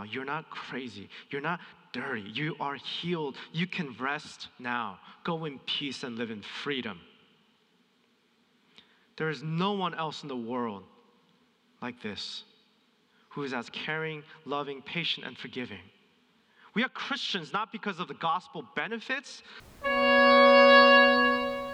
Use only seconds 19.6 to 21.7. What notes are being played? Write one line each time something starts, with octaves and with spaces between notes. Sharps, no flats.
B3 C#5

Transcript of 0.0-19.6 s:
You're not crazy. You're not dirty. You are healed. You can rest now. Go in peace and live in freedom. There is no one else in the world like this who is as caring, loving, patient, and forgiving. We are Christians not because of the gospel benefits,